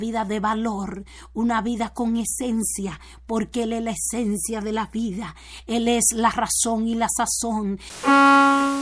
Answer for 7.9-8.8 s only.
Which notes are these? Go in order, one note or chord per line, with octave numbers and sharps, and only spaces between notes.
C#4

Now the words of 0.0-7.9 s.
vida de valor, una vida con esencia, porque Él es la esencia de la vida, Él es la razón y la sazón.